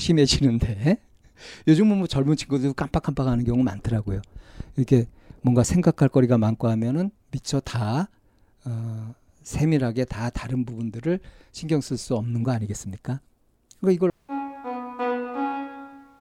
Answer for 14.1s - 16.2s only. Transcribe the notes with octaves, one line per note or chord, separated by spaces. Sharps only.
C#4
B3
B3
C#4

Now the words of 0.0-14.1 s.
심해지는데 요즘은 뭐 젊은 친구들도 깜빡깜빡하는 경우 많더라고요. 이렇게 뭔가 생각할 거리가 많고 하면은 미처 다 어, 세밀하게 다 다른 부분들을 신경 쓸수 없는 거 아니겠습니까? 그러니까 이걸